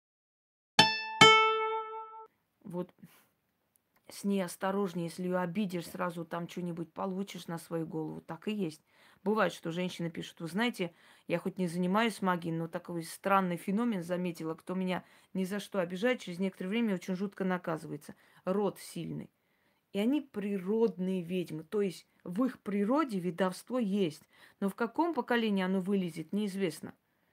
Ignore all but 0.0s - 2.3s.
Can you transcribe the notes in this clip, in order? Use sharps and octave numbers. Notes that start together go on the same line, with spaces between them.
A5
A4